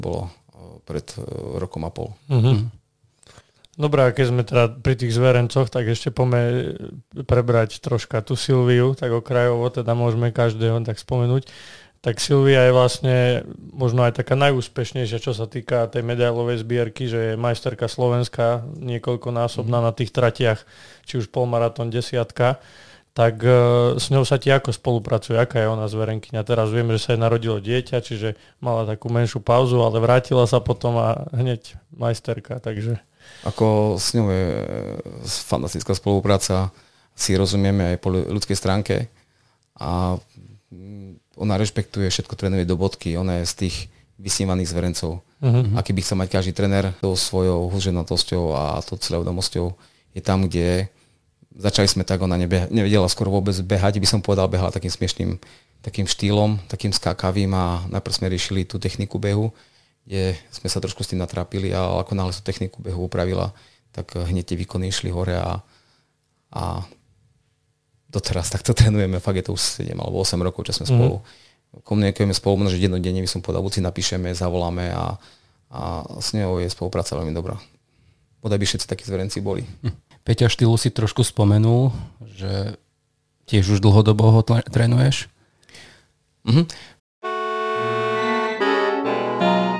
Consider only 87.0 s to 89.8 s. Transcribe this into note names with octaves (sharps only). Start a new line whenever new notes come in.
A3 F#4
A#2
A#3 A5 B6
G#3 C#4 F#4 G4 A4 D#5 B5
B2 G3 G#3 E4 A4 B4
F#3 F4 D#5 A#5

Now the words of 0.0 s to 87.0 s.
bolo eh, pred eh, rokom a pol. Uh-huh. Dobre, a keď sme teda pri tých zverencoch, tak ešte poďme prebrať troška tú Silviu, tak okrajovo teda môžeme každého tak spomenúť. Tak Silvia je vlastne možno aj taká najúspešnejšia, čo sa týka tej medailovej zbierky, že je majsterka Slovenska niekoľkonásobná mm. na tých tratiach, či už polmaratón, desiatka tak uh, s ňou sa ti ako spolupracuje, aká je ona zverenkyňa. Teraz viem, že sa jej narodilo dieťa, čiže mala takú menšiu pauzu, ale vrátila sa potom a hneď majsterka, takže... Ako s ňou je e, fantastická spolupráca, si rozumieme aj po ľudskej stránke a mm, ona rešpektuje všetko, trénuje do bodky, ona je z tých vysnívaných zverencov. Uh-huh. Aký by chcel mať každý tréner, tou svojou húženatosťou a tou cieľavedomosťou je tam, kde začali sme tak, ona nebeha, nevedela skoro vôbec behať, by som povedal, behala takým smiešným takým štýlom, takým skákavým a najprv sme riešili tú techniku behu, kde sme sa trošku s tým natrápili a ako náhle tú techniku behu upravila, tak hneď tie výkony išli hore a, a doteraz takto trénujeme, fakt je to už 7 alebo 8 rokov, čo sme mm. spolu. Komunikujeme spolu, možno, že dennodenne by som povedal, buď si napíšeme, zavoláme a, a s ňou je spolupráca veľmi dobrá. Podaj by všetci takí zverenci boli. Hm. Peťa Štýlu si trošku spomenul, že tiež už dlhodobo ho trénuješ. Mm-hmm.